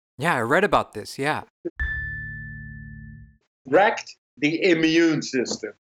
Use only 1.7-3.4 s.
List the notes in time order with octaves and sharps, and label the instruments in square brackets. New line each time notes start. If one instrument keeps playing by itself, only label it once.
[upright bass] A1 D2 [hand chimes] A6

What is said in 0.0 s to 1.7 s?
Yeah, I read about this. Yeah.